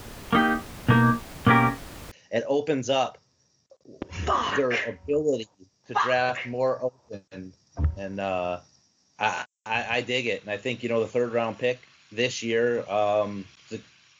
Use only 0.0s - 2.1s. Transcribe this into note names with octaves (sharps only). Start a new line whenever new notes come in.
A#3 D#4 G4
B2 A#3 D#4
B2 A#3 C#4 G4 A#4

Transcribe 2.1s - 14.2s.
It opens up their ability to draft more open. And uh, I, I, I dig it. And I think, you know, the third round pick this year um, the,